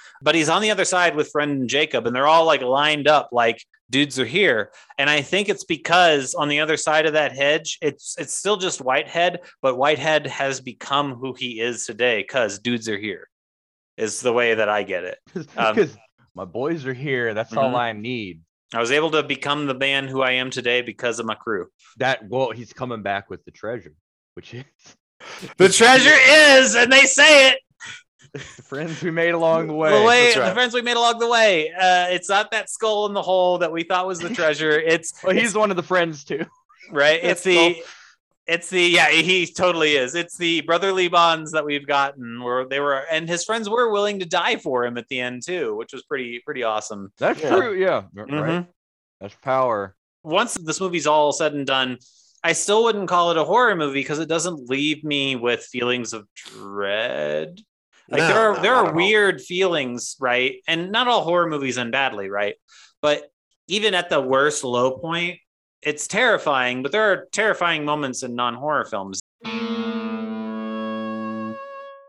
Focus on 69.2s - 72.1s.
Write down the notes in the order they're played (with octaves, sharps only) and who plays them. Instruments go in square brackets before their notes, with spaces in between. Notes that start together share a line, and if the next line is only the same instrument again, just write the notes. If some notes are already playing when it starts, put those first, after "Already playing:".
[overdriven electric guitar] A2 [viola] A#3
[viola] C#5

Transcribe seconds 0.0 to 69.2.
But he's on the other side with Friend and Jacob, and they're all like lined up, like dudes are here. And I think it's because on the other side of that hedge, it's it's still just Whitehead, but Whitehead has become who he is today because dudes are here. Is the way that I get it. Um, Because my boys are here. That's Mhm. all I need. I was able to become the man who I am today because of my crew. That well, he's coming back with the treasure, which is The treasure is, and they say it. the friends we made along the way. the way, that's the friends we made along the way. Uh, it's not that skull in the hole that we thought was the treasure. It's Well, it's- he's one of the friends too. right. It's That's the, it's the yeah. He totally is. It's the brotherly bonds that we've gotten where they were, and his friends were willing to die for him at the end too, which was pretty pretty awesome. That's Yeah. true. Yeah. r- Mhm. Right. That's power. once this movie's all said and done, I still wouldn't call it a horror movie because it doesn't leave me with feelings of dread. Like No, there are no, there are at all. weird feelings, right? And not all horror movies end badly, right? But even at the worst low point, it's terrifying. But there are terrifying moments in non-horror films.